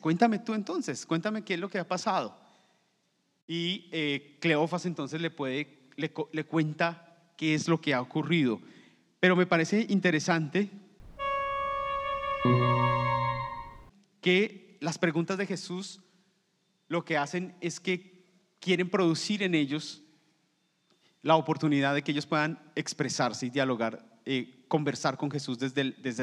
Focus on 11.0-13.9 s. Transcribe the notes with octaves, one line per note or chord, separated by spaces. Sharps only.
C#5 D5
B2 A#5 C6